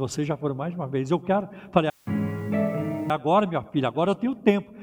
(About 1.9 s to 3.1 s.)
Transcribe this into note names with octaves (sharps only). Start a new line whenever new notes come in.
G#2 E3 G#3 C#4
A4 D5 E5
D#3 D#4